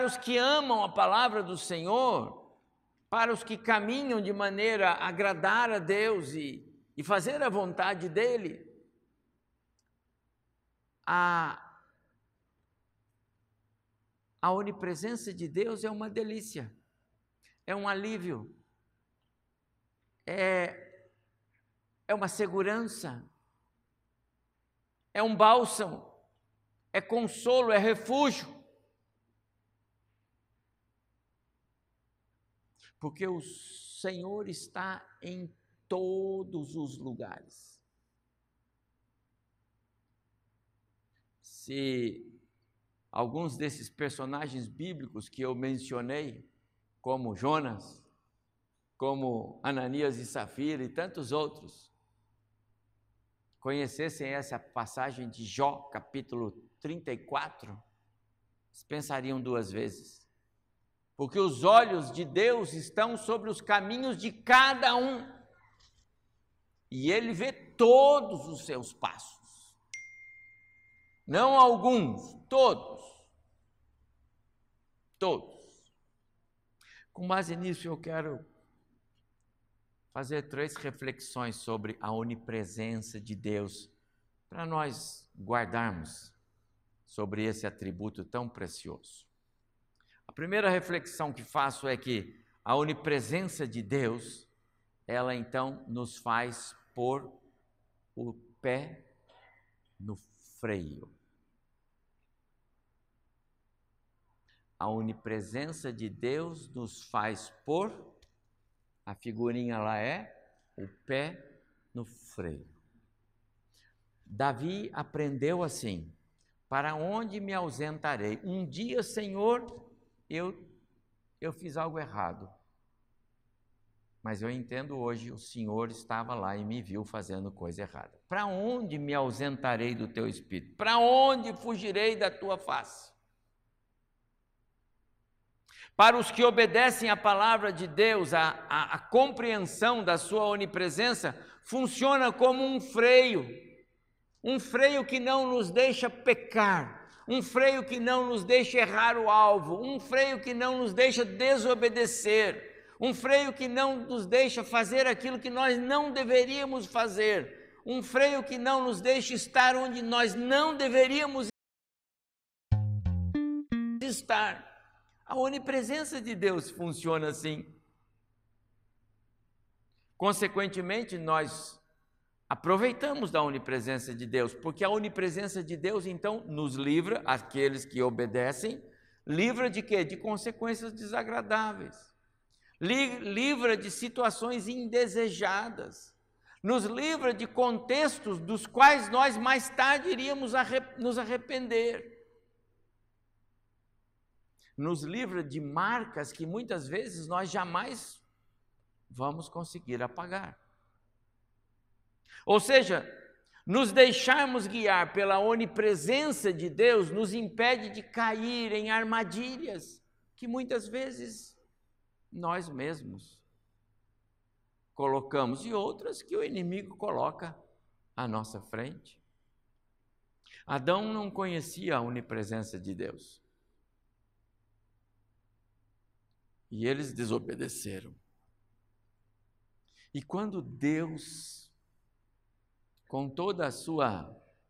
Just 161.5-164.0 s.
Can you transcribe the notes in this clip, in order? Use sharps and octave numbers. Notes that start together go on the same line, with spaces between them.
G#2
F2
D4
A#3